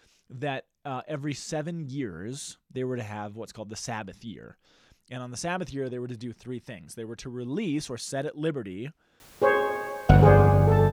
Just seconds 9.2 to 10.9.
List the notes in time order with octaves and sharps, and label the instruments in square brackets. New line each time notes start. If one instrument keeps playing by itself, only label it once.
[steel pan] G#4 C5 C#5
[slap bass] G1 F2 [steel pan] F#5
[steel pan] G#4 C5 D5
A4 A5